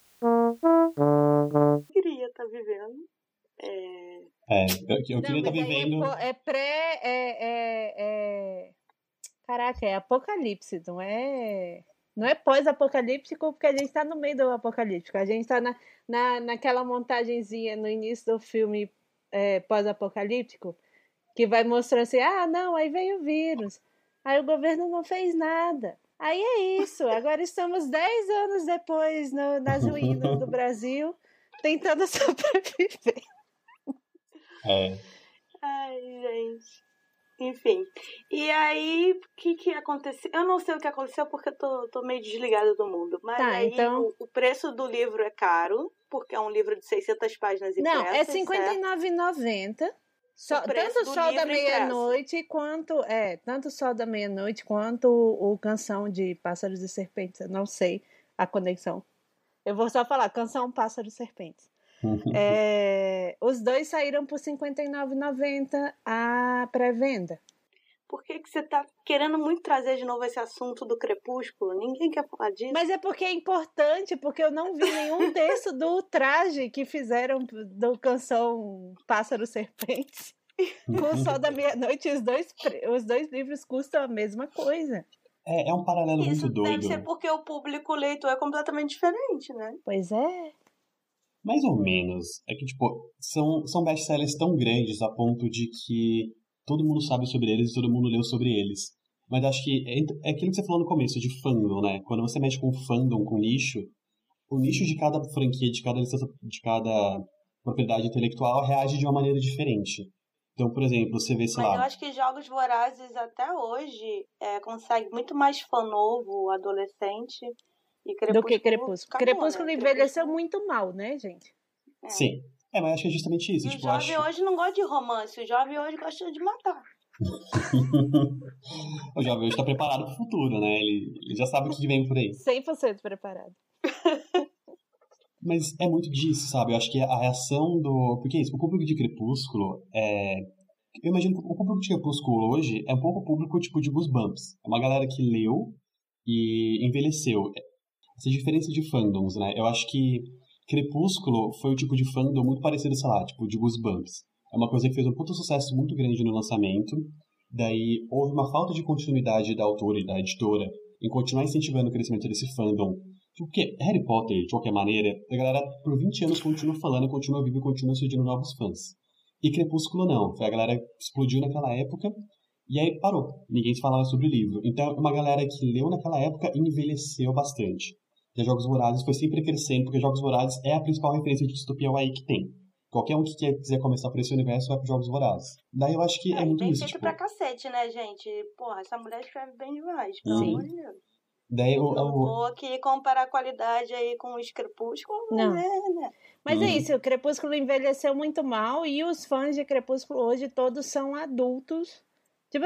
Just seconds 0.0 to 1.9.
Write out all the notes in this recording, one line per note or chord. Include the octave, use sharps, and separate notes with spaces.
A#3
E4
D3
D3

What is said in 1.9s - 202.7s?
queria estar vivendo. É... é, eu, eu queria estar mas aí vivendo... É, é pré. É, é, é- Caraca, é apocalipse, não é. Não é pós-apocalíptico, porque a gente tá no meio do apocalíptico. A gente tá na, na, naquela montagenzinha no início do filme é, pós-apocalíptico, que vai mostrando assim: ah, não, aí veio o vírus. Aí o governo não fez nada. Aí é isso. Agora estamos 10 anos depois no- nas ruínas do Brasil, tentando sobreviver. É, Ai, gente. Enfim. E aí, o que que aconteceu? Eu não sei o que aconteceu porque eu tô, tô meio desligada do mundo. Mas Tá, aí então- o, o preço do livro é caro, porque é um livro de 600 páginas impressas. Não, é certo? R$59,90. Só, O tanto do Sol da Meia-Noite quanto. É, tanto Sol da Meia-Noite quanto o, o Canção de Pássaros e Serpentes. Eu não sei a conexão. Eu vou só falar, Canção Pássaros e Serpentes. É, os dois saíram por R$ 59,90 a pré-venda. Por que, que você tá querendo muito trazer de novo esse assunto do crepúsculo? Ninguém quer falar disso. Mas é porque é importante, porque eu não vi nenhum texto do traje que fizeram do canção Pássaro Serpentes. Com o Sol da Meia-Noite, os dois, os dois livros custam a mesma coisa. é, é um paralelo Isso muito deve doido. ser porque o público leitor é completamente diferente, né? Pois é. Mais ou menos. É que, tipo, são, são best-sellers tão grandes a ponto de que todo mundo sabe sobre eles e todo mundo leu sobre eles. Mas acho que é, é aquilo que você falou no começo, de fandom, né? Quando você mexe com fandom, com nicho, o nicho de cada franquia, de cada licença, de cada propriedade intelectual reage de uma maneira diferente. Então, por exemplo, você vê, sei Mas eu lá, acho que Jogos Vorazes até hoje é, consegue muito mais fã novo, adolescente e Crepúsculo. Do que Crepúsculo. Crepúsculo né? envelheceu muito mal, né, gente? É. sim. É, mas acho que é justamente isso. E o tipo, eu jovem acho... hoje não gosta de romance, o jovem hoje gosta de matar. o jovem hoje tá preparado pro futuro, né? Ele, ele já sabe o que vem por aí. 100% preparado. Mas é muito disso, sabe? Eu acho que a reação do. Porque é isso, o público de Crepúsculo é. Eu imagino que o público de Crepúsculo hoje é um pouco o público tipo de Goosebumps. É uma galera que leu e envelheceu. Essa diferença de fandoms, né? Eu acho que Crepúsculo foi o tipo de fandom muito parecido, sei lá, tipo de Goosebumps. É uma coisa que fez um puto sucesso muito grande no lançamento. Daí houve uma falta de continuidade da autora e da editora em continuar incentivando o crescimento desse fandom. Porque Harry Potter, de qualquer maneira, a galera por 20 anos continua falando, continua vivo e continua surgindo novos fãs. E Crepúsculo não. A galera explodiu naquela época e aí parou. Ninguém se falava sobre o livro. Então é uma galera que leu naquela época e envelheceu bastante. E Jogos Vorazes foi sempre crescendo, porque Jogos Vorazes é a principal referência de distopia aí que tem. Qualquer um que quer, quiser começar por esse universo vai para Jogos Vorazes. Daí eu acho que é, é muito bem isso. feito Tipo, pra cacete, né, gente? Porra, essa mulher escreve bem demais, pelo Sim. amor de Deus. daí Não o, vou aqui comparar a qualidade aí com os Crepúsculo, Não. né, né? Mas Uhum. é isso, o Crepúsculo envelheceu muito mal e os fãs de Crepúsculo hoje todos são adultos. Tipo